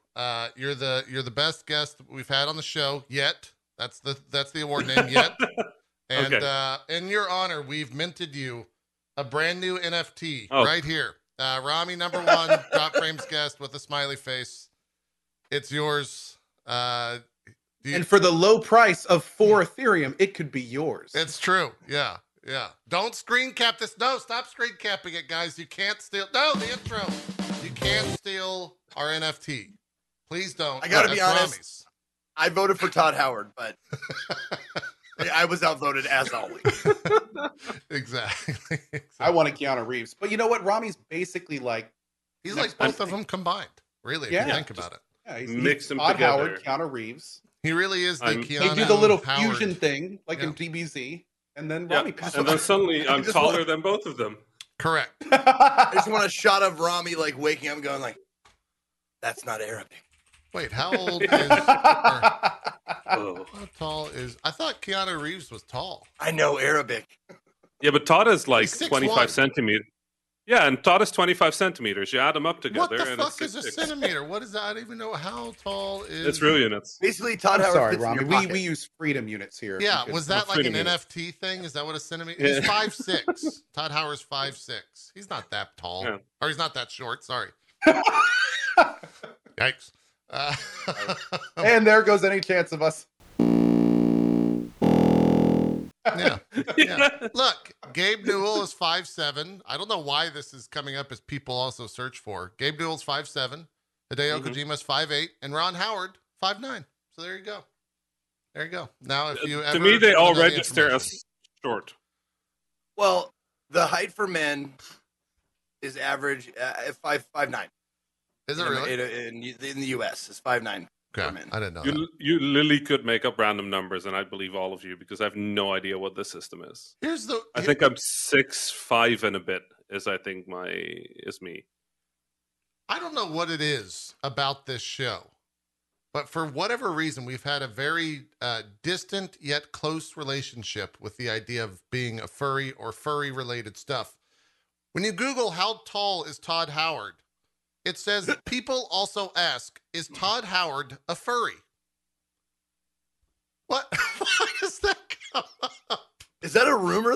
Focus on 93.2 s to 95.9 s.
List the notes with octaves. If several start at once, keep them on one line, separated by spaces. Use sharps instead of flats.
A#1
E1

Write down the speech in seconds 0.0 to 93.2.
Uh, you're the you're the best guest we've had on the show yet. That's the that's the award name yet. And Okay. uh, in your honor, we've minted you a brand new NFT Oh. right here. Uh, Rami number one, Drop Frames guest with a smiley face. It's yours. Uh, you- And for the low price of four Ethereum, it could be yours. it's true. Yeah. Yeah. Don't screen cap this. No, stop screen capping it, guys. You can't steal. No, the intro. You can't steal our NFT. Please don't. I gotta be honest. Rami's. I voted for Todd Howard, but I was outvoted as always. Exactly. I wanted Keanu Reeves. But you know what? Rami's basically like, He's like both of them combined. Really, if Yeah. you think about it. yeah, he's, Mix he's them Todd together. Howard, Keanu Reeves. He really is the I'm- Keanu. They do the little Howard. fusion thing, like in DBZ, and then Yeah. Rami pops And then up. suddenly I'm taller want- than both of them. Correct. I just want a shot of Rami like waking up, and going like, "That's not Arabic." Wait, how old is? Oh. how tall is? I thought Keanu Reeves was tall. I know Arabic. Yeah, but Todd is like 25 centimeters. Yeah, and Todd is 25 centimeters. You add them up together. what the and fuck it's is a 6'6". centimeter? What is that? I don't even know how tall is. It's real units. Basically, Todd I'm Howard. sorry, fits Rami. We, we use freedom units here. Yeah, was that like an units. NFT thing? Is that what a centimeter? Yeah. He's five six. Todd Howard's five six. He's not that tall, Yeah. or he's not that short. Sorry. Yikes. Uh, And there goes any chance of us.